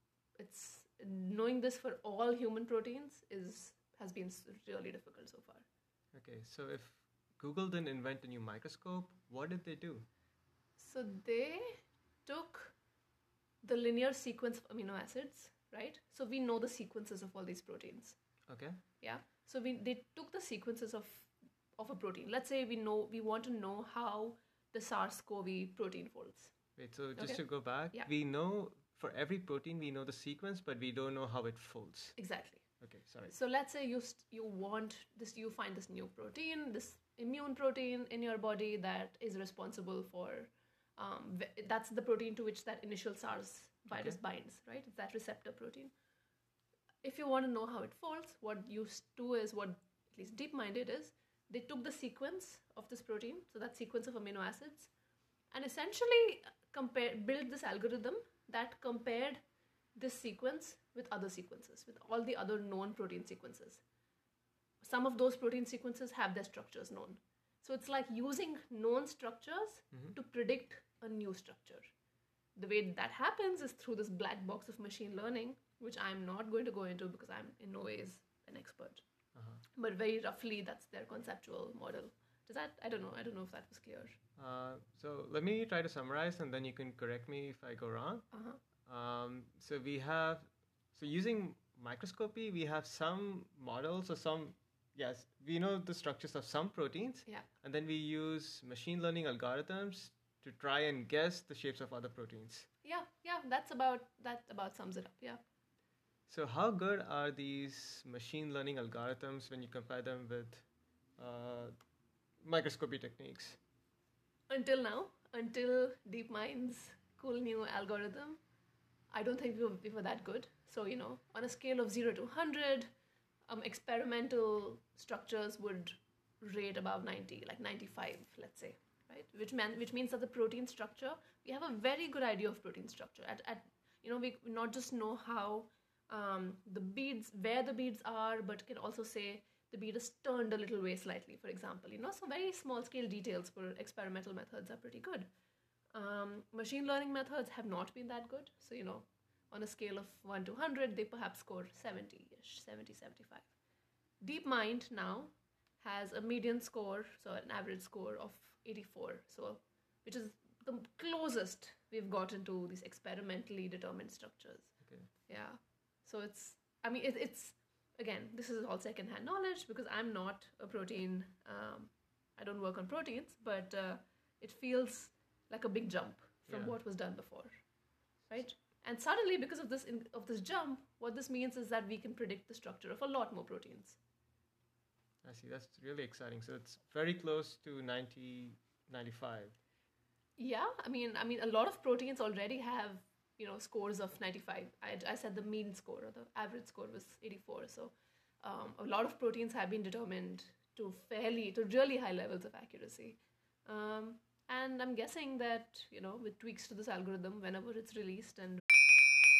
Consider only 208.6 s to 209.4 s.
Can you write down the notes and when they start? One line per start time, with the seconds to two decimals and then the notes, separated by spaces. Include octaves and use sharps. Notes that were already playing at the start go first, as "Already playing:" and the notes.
208.70 D7
208.74 D#7
208.89 D#7
208.99 D7
209.24 D#7